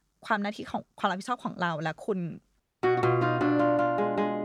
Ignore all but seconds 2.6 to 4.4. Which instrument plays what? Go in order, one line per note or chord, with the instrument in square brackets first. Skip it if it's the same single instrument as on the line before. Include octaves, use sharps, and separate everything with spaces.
[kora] B2 [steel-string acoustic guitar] F#4
[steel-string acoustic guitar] F#4
[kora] B2 [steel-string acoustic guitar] F4
[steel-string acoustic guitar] D#4 [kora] F4
[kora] B2 [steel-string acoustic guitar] D4
[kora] F4
F4
G#3
G#3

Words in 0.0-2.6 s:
ความหน้าที่ของความรับผิดชอบของเราและคุณ